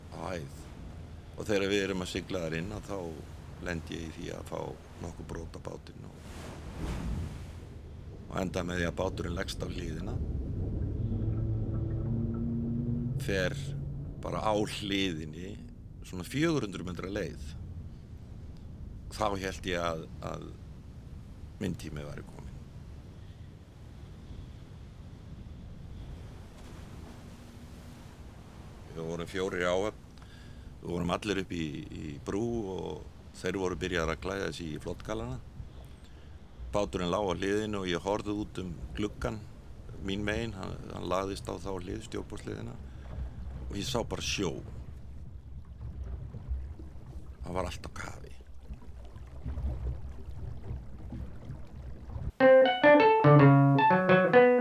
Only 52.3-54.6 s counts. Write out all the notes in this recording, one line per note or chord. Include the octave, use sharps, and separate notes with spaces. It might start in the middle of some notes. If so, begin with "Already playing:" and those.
C4
F#5
D4
A4
D3
C#3
A5
F#3
F#3
B3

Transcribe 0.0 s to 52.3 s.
á hæð. Og þegar við erum að sigla þar inn þá lend ég í því að fá nokkuð bróta bátinn og og enda með því að báturinn leggst á hlýðina fer bara á hlýðinni svona 400 metra leið. Þá held ég að, að minn tími væri komin við vorum fjórir í áhöfn við vorum allir upp í, í brú og þeir voru byrjað að klæða þessi í flottgalana báturinn lág á hliðinu og ég horfði út um gluggan mín megin, hann, hann lagðist á þá hlið stjórnbórsliðina og ég sá bara sjó. Það var allt á kafi.